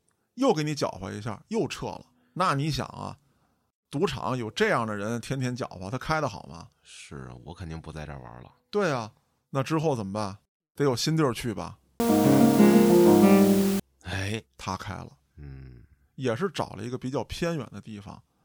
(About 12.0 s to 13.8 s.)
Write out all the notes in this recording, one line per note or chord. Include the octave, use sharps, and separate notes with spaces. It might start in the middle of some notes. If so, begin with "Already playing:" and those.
Already playing: A#3
G#2
G#2 C#3
A#3
F3 G#3
A#3
F3
G#2
F3 G3
G#2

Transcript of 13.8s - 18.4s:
哎，他开了，嗯，也是找了一个比较偏远的地方，